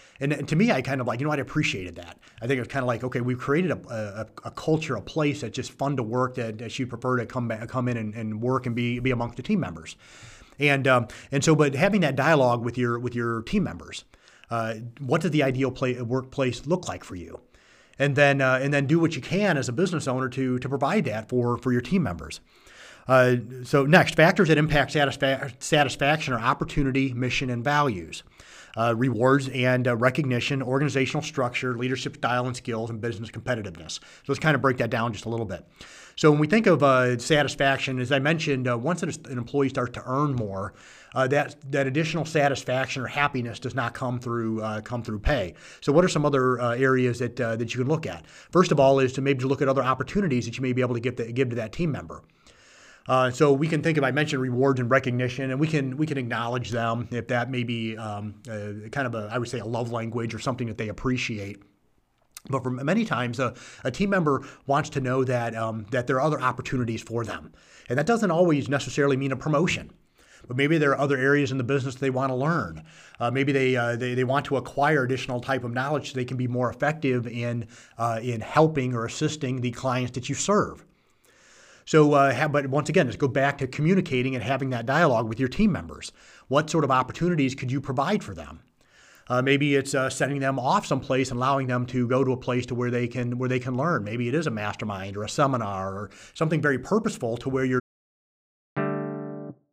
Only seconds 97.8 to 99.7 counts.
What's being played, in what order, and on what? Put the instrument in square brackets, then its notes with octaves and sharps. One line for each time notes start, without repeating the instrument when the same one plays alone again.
[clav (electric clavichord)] D3 G3 A3